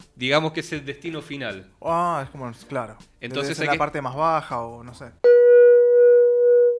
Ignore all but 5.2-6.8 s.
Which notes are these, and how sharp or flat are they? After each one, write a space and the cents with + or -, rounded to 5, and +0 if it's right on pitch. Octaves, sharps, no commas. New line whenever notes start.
B4 -35